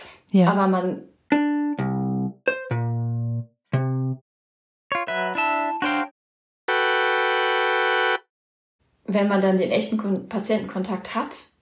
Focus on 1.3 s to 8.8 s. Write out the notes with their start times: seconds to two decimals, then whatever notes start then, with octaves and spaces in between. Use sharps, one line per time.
1.32 D4
1.79 C2
2.48 C5
2.71 A#2
3.73 C3
4.92 F4 C#5
5.08 F#3 B4 E5
5.35 D4 E4 E5 A5
5.82 D4 F#4 C5 C#5 F5 G5
6.68 F#4 A4 B4 G5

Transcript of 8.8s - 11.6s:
wenn man dann den echten Patientenkontakt hat,